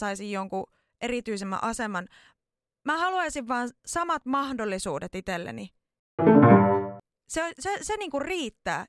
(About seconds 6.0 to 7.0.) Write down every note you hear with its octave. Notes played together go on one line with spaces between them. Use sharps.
E3
A3
D3
A#2
G2